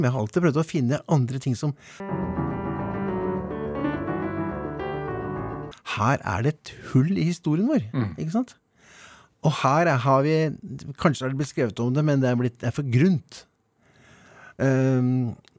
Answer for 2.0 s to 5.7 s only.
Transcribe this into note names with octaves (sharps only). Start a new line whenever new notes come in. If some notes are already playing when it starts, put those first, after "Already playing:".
Already playing: G3
F#2 C#3 E3
E1
E2 C#3 E3
E1 G3
E2 C#3 E3
A1 G3
G2 D3 G3
A1 F#3
G2 D3
D2
D3 A3
D2
C#4
D3
D4
G1 E4
G2 E3 F#4
G1 E4
G2 E3
D2
D3
D2 G4
D3
A1 F#4
G2 D3
A1
D3